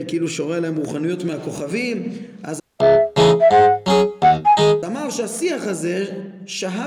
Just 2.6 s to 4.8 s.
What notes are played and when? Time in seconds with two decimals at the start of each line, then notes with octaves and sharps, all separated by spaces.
2.80 C#2 E5
3.16 C#3 E3 A3 D#4
3.40 E5
3.51 G#2 F#5
3.86 F#3 C#4 G#4
4.22 D#2 F#5
4.45 G#5
4.57 D#3 G#3 D#4